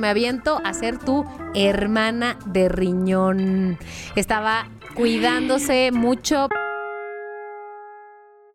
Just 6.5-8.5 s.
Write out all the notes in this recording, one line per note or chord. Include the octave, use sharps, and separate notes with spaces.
G#4 F5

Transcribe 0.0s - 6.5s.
me aviento a ser tu hermana de riñón. Estaba cuidándose mucho